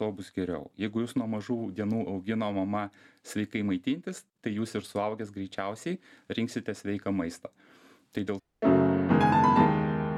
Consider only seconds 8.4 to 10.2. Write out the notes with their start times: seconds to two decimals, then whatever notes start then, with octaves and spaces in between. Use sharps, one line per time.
8.62 F#1 F#2 C#3 F#3 A3
9.09 F#1 E2 D#3 G#3
9.21 G#5
9.32 A5
9.44 B5
9.56 D#2 D#3 G#3 A5